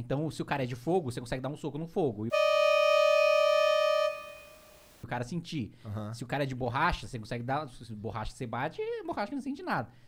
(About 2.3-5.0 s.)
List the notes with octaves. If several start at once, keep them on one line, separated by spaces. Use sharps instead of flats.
D5 D#5